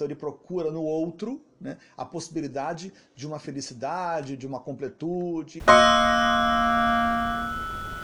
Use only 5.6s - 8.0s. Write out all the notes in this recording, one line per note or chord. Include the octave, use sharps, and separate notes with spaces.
A#3 D#5 C6 E6 F#6 C#7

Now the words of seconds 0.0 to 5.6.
ele procura no outro né, a possibilidade de uma felicidade, de uma completude,